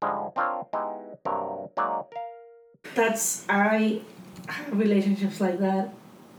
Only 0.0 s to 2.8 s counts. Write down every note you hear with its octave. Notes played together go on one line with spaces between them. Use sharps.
G#2 D3 F3 G3 G#3
C4 D4 F4 A#4 C5 C#5
G#3 B3 D#4 E4 G4
G2 C3 F#3 A#3 A#4 A#5
F#3 G#3 A#3 D#4 D5 F5
A#4 F5